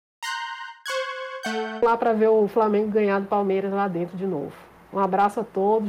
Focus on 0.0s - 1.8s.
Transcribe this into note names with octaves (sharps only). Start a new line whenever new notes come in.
A#5 C6 F#6 G6
C5 C#6 F#6 G#6
A3 F#5 G6